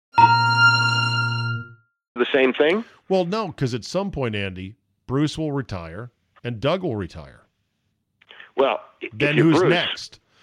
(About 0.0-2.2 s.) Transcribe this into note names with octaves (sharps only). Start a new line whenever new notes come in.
A#2 A#5 F6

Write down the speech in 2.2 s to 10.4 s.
the same thing? Well, no, because at some point, Andy, Bruce will retire and Doug will retire. Well, Then who's Bruce, next?